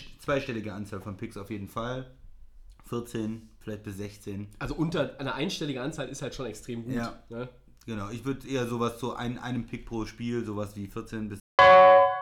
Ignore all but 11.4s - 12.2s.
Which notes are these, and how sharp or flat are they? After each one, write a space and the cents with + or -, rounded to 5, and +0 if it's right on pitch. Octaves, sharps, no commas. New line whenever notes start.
C#5 +10 F#5 +0 B5 +45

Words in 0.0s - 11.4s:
zweistellige Anzahl von Picks auf jeden Fall. 14, vielleicht bis 16. Also unter eine einstellige Anzahl ist halt schon extrem gut. Ja. Ne? Genau, ich würde eher sowas zu ein, einem Pick pro Spiel, sowas wie 14 bis